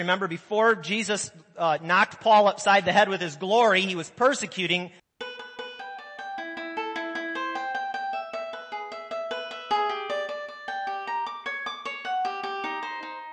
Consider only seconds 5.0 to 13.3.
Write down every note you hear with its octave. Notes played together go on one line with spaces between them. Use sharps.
B4
B4
B4
G5
D5
G5
E4
E4
A4
E4
E4
C5
G5
G5
G5
E5
E5
B4
G#4
E5
E5
B4
E5
G#4
G4
D5
D5
D5
G5
G4
A#5
D6
C#5
D6
C#5
F#5
G4
G4
D#4
C5
D#4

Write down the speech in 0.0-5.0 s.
Remember, before Jesus uh, knocked Paul upside the head with his glory, he was persecuting